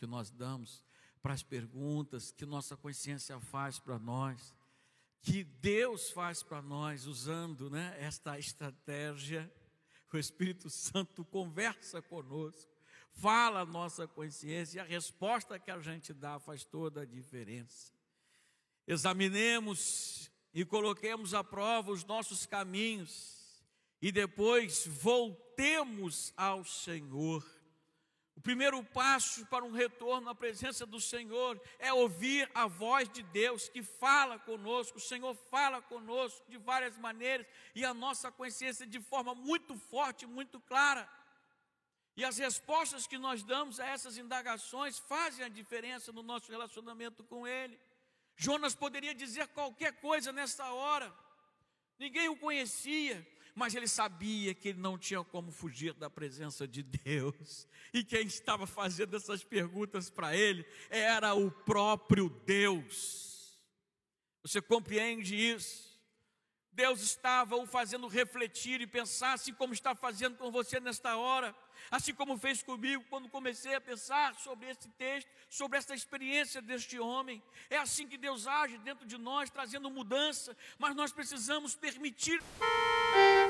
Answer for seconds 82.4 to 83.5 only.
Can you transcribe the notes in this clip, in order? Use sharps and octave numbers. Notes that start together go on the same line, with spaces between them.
A4 A#4 C6
G4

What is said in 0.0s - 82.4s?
que nós damos para as perguntas que nossa consciência faz para nós, que Deus faz para nós, usando né, esta estratégia. O Espírito Santo conversa conosco, fala a nossa consciência e a resposta que a gente dá faz toda a diferença. Examinemos e coloquemos à prova os nossos caminhos e depois voltemos ao Senhor o primeiro passo para um retorno à presença do Senhor é ouvir a voz de Deus que fala conosco. O Senhor fala conosco de várias maneiras e a nossa consciência de forma muito forte, muito clara. E as respostas que nós damos a essas indagações fazem a diferença no nosso relacionamento com Ele. Jonas poderia dizer qualquer coisa nessa hora, ninguém o conhecia, mas ele sabia que ele não tinha como fugir da presença de Deus. E quem estava fazendo essas perguntas para ele era o próprio Deus. Você compreende isso? Deus estava o fazendo refletir e pensar, assim como está fazendo com você nesta hora, assim como fez comigo quando comecei a pensar sobre esse texto, sobre essa experiência deste homem. É assim que Deus age dentro de nós, trazendo mudança, mas nós precisamos permitir